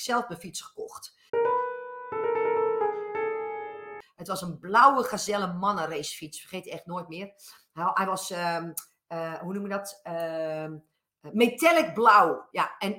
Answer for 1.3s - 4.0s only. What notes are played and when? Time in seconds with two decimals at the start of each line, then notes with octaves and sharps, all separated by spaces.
1.33 A#4
1.45 B4
2.12 A4
2.24 A#4
2.35 A4
2.45 A#4
2.57 A4
2.81 G#4
3.15 A4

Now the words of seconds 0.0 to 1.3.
zelf mijn fiets gekocht.